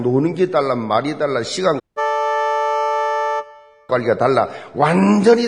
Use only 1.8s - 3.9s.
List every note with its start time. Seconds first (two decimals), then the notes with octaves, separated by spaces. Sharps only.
1.97 A4 D5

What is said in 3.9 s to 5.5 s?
관리가 달라, 완전히